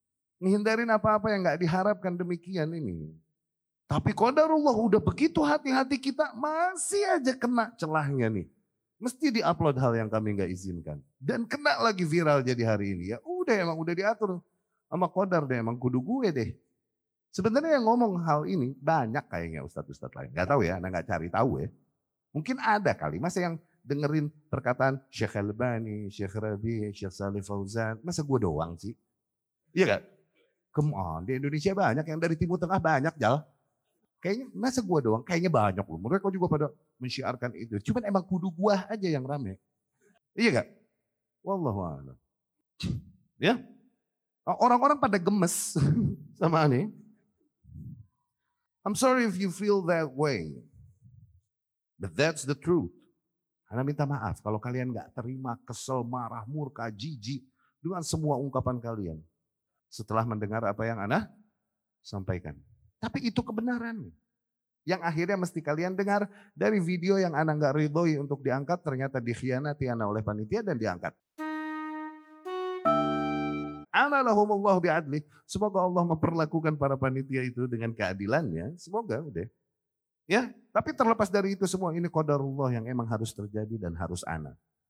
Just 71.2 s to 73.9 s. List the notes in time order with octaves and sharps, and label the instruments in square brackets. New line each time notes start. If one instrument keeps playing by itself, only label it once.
[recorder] D#4
F#4
[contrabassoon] D2 [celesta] E5 E6 [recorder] G5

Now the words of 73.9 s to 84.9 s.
Analahumullah biadli. Semoga Allah memperlakukan para panitia itu dengan keadilannya. Semoga udah. Ya, tapi terlepas dari itu semua ini qadarullah yang emang harus terjadi dan harus anak.